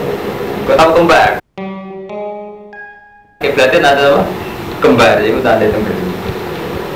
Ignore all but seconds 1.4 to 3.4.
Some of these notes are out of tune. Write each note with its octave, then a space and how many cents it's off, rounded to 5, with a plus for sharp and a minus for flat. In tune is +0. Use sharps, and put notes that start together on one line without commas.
G3 -35
G#3 -5
G#5 -15